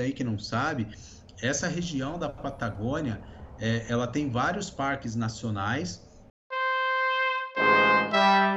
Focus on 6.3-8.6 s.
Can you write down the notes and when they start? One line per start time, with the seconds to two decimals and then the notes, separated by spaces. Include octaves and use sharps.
6.52 C5
7.56 A1 D2 G#3 C5
8.12 G3 E5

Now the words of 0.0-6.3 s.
aí que não sabe, essa região da Patagônia, é, ela tem vários parques nacionais